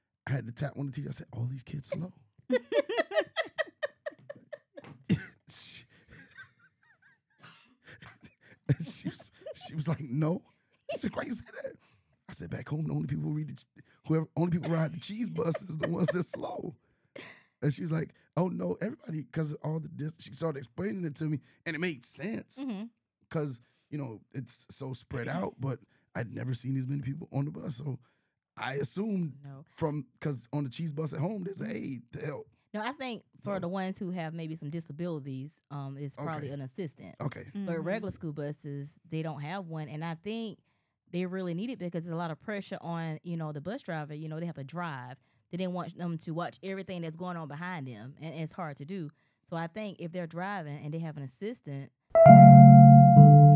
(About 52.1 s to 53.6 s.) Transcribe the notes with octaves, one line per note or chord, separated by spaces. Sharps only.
E5
C#3 F#3 A3 F5
D3 G3